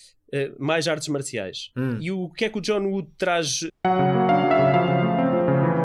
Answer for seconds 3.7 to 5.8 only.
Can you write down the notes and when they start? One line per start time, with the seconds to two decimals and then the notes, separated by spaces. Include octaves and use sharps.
3.84 F#3 F#5
3.99 C#3
4.15 A#3
4.29 D4 F5
4.44 F#3
4.51 E5
4.59 C#3
4.73 F3 F5
4.88 C#3
5.03 A3
5.18 C4
5.33 F3
5.48 C#3
5.63 E3